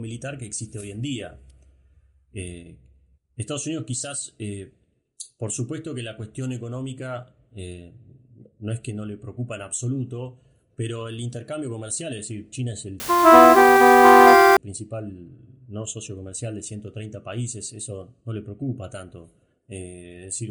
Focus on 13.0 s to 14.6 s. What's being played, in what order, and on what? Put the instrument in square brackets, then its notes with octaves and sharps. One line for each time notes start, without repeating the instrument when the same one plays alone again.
[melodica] F4
[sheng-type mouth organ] E4
[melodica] B3
[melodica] B3 [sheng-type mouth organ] G4
[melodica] B3
F4
F5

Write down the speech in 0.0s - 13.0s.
militar que existe hoy en día. Eh, Estados Unidos quizás, eh, por supuesto que la cuestión económica eh, no es que no le preocupa en absoluto, pero el intercambio comercial, es decir, China es el